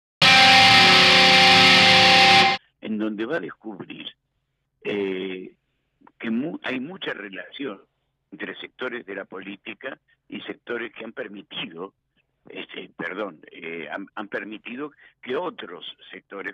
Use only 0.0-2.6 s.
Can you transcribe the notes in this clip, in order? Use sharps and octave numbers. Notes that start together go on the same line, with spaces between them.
F#3 C4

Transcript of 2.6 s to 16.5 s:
en donde va a descubrir eh, que hay mucha relación entre sectores de la política y sectores que han permitido este, perdón, eh, han, permitido que otros sectores